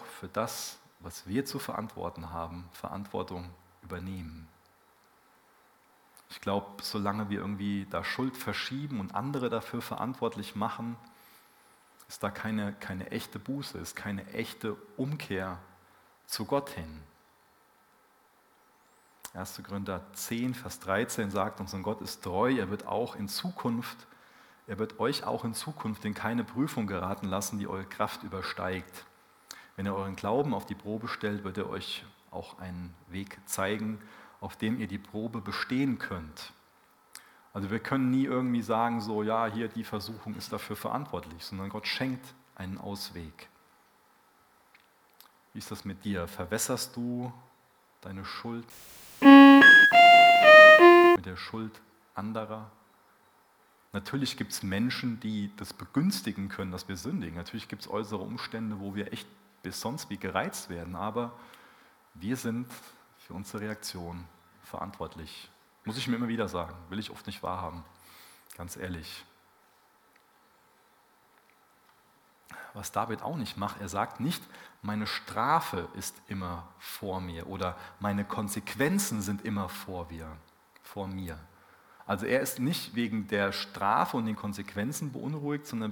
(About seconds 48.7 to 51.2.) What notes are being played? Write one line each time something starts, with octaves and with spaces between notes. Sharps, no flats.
C#4
G#6
F5
D#5
F4